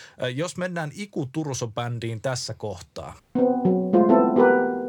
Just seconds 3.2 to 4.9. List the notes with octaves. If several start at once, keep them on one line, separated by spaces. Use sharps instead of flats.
B3 C4
F#3
G#3 A3 F4 C5
B3 C4 E4 A4
B3 G4 A#4 B4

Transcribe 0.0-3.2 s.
Jos mennään Iku Turso-bändiin tässä kohtaa.